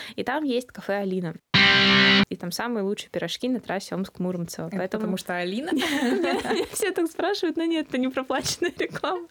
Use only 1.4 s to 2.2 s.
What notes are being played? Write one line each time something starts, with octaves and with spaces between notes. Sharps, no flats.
G3 C4